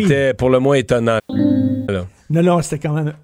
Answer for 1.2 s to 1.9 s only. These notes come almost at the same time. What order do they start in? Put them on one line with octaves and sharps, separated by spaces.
C4 G#2 B2 D4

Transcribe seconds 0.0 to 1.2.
était pour le moins étonnant.